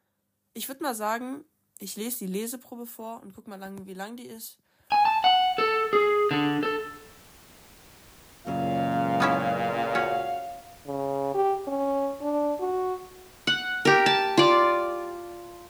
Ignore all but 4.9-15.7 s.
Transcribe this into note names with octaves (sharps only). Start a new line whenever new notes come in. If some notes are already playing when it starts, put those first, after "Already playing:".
G#5
A5
F#5
A4
G#4
D3
A4
C#2 F#2 A#2 C#3 F5
B3 C#4 E4
C#4 F#4
C#3
G4
C#4
D4
F#4
F#5
G4 A#4
A5
F4 D5